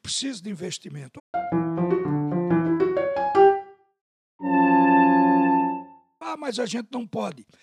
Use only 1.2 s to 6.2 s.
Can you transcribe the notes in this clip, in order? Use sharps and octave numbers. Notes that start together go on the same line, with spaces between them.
F5
E3
F3
F#4
D3
F3
E3
E4
F#4
C#5
G#5
G4
F#2 F3 C#4 G#5 A5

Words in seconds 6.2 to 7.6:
Ah, mas a gente não pode.